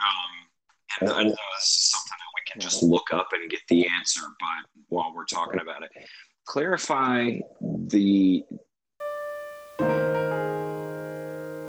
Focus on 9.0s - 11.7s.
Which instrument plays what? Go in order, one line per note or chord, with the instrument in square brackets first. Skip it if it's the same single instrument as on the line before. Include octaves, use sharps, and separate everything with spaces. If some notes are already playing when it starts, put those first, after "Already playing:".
Already playing: [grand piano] D5
[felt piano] D#3 A#3 D#4 [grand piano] C5
[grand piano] A#4
C5
A#4
G#4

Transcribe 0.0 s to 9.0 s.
Um, and I know this is something that we can just look up and get the answer, but while we're talking about it, clarify the